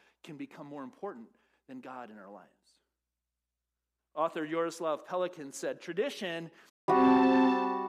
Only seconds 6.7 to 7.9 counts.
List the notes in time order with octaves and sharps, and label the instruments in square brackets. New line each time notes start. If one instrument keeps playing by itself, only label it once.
[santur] G3 F#4 [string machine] C4 A5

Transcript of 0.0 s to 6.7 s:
can become more important than God in our lives. Author Jaroslav Pelikan said Tradition